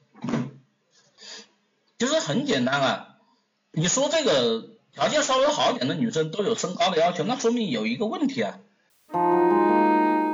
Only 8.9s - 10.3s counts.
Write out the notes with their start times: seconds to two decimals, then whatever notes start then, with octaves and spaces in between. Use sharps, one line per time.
9.14 F3 D#4
9.32 F#3
9.50 G#3
9.69 A#3